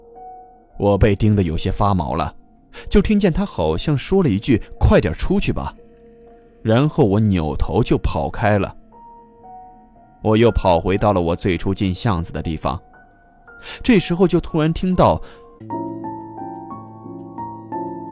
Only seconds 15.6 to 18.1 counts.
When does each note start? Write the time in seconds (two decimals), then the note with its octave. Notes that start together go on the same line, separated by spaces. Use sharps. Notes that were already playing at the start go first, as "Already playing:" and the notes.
Already playing: A2
15.70 F3 C#4 E4 A#5
16.04 A2 A5
16.38 F3 C#4 E4 G5
16.70 A2 C#6
17.04 F3 C#4 E4
17.38 A2 A#5
17.72 F3 C#4 E4 A5